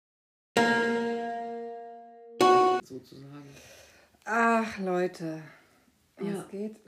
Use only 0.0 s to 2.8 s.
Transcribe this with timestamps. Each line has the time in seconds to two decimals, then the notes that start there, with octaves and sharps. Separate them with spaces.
0.57 A#3
2.41 F#4